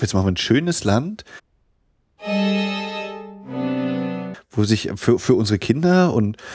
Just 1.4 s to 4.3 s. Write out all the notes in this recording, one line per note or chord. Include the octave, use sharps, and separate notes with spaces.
G3 G#4 A4 D#5 E6
C3 F#3 B3 D4